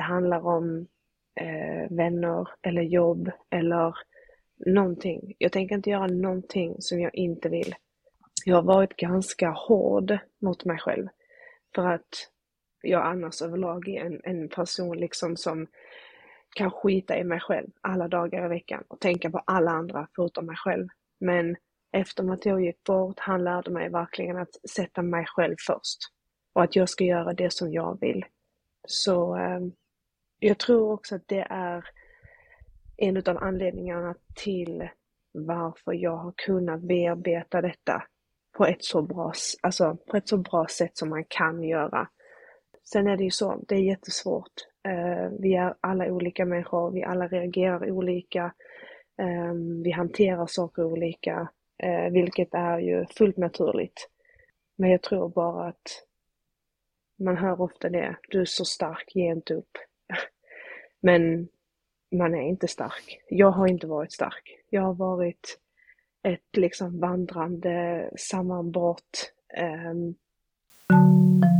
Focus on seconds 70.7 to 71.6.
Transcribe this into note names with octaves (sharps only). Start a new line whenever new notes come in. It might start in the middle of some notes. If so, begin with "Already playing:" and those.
D3 F#3 A5
F3